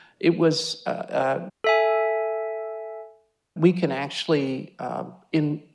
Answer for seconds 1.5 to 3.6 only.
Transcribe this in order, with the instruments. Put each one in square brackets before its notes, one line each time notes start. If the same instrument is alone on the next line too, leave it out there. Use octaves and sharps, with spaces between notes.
[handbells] A4 E5 G#5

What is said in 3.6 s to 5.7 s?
we can actually uh, in